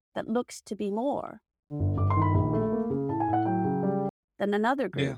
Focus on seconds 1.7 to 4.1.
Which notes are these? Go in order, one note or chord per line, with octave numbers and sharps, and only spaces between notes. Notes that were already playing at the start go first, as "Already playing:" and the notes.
Already playing: D3
G1
G1 D6
C6
D#3
B5
A#1 B5
A3
A#3
C#3
A2 A5
G#5
A2
F#5
F#3 G5
C#3
G3